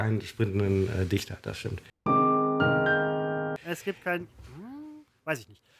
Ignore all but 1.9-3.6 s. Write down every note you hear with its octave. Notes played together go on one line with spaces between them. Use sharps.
D#3 G#3 C4 D6
D#3 G#3 C4 F6
G6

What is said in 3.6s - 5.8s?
es gibt kein, hm, weiß ich nicht.